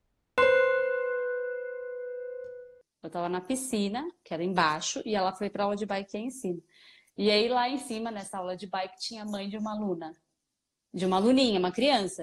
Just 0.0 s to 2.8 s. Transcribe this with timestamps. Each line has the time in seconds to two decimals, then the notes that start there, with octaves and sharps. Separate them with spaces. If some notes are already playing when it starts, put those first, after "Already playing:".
0.38 B4 C5 C6 F#6 C7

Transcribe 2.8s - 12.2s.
Eu tava na piscina, que era embaixo, e ela foi pra aula de bike aí em cima. E aí lá em cima, nessa aula de bike, tinha a mãe de uma aluna. De uma aluninha, uma criança.